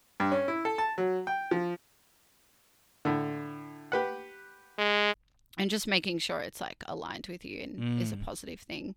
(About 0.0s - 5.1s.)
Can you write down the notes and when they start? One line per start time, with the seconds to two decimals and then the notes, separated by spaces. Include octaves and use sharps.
0.20 G2
0.32 C#4
0.48 E4
0.65 A4
0.78 A5
0.98 F#3
1.27 G5
1.51 F3
3.05 A2 D3
3.92 G4 B4 F#5
4.78 G#3